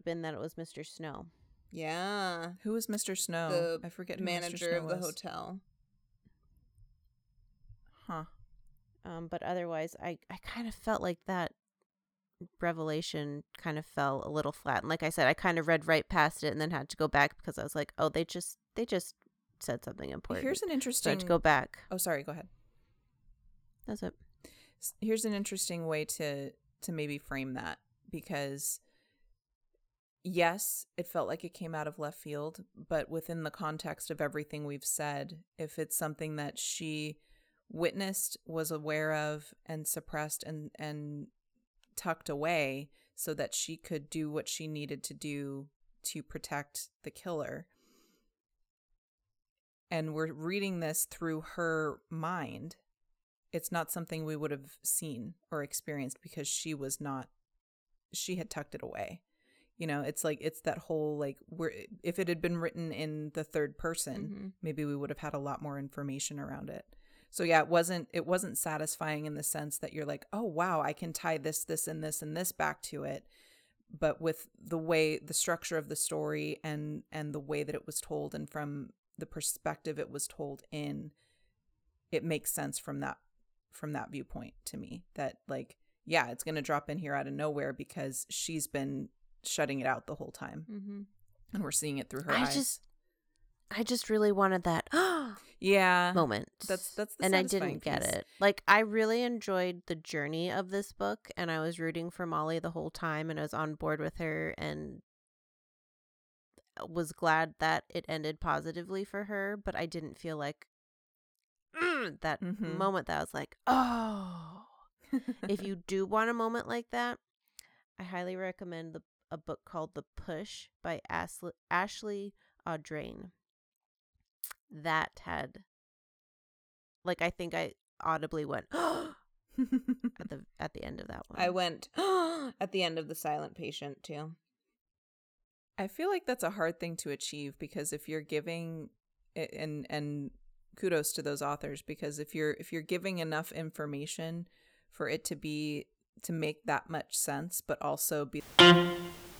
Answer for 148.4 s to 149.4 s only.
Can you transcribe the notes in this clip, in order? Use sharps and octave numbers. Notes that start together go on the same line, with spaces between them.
F3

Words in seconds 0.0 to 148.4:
been that it was mr snow Yeah. Who was Mr. Snow? The I forget who Mr. manager Snow of the was. hotel. Huh. Um, but otherwise, I, I kind of felt like that revelation kind of fell a little flat. And like I said, I kind of read right past it and then had to go back because I was like, oh, they just they just said something important. Here's an so I interesting. had to go back. Oh, sorry. Go ahead. That's it. Here's an interesting way to to maybe frame that because yes, it felt like it came out of left field, but within the context of everything we've said, if it's something that she witnessed, was aware of, and suppressed and and tucked away so that she could do what she needed to do to protect the killer. And we're reading this through her mind. It's not something we would have seen or experienced because she was not she had tucked it away. You know, it's like it's that whole like where if it had been written in the third person, Mhm. maybe we would have had a lot more information around it. So yeah, it wasn't it wasn't satisfying in the sense that you're like, "Oh wow, I can tie this this and this and this back to it." But with the way the structure of the story and and the way that it was told and from the perspective it was told in, it makes sense from that from that viewpoint to me that like yeah, it's going to drop in here out of nowhere because she's been shutting it out the whole time Mm-hmm. and we're seeing it through her I eyes. just I just really wanted that yeah. moment. That's- that's the and I didn't get it. Like I really enjoyed the journey of this book, and I was rooting for Molly the whole time, and I was on board with her, and was glad that it ended positively for her. But I didn't feel like that Mhm. moment that I was like, oh. if you do want a moment like that, I highly recommend the a book called The Push by Ashley, Ashley Audrain. That had like I think I audibly went at the at the end of that one. I went at the end of the silent patient too. I feel like that's a hard thing to achieve because if you're giving and and kudos to those authors because if you're if you're giving enough information for it to be to make that much sense but also be